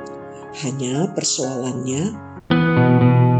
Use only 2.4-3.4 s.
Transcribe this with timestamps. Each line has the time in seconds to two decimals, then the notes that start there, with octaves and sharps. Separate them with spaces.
2.50 E3 B3
2.77 B2
3.01 B2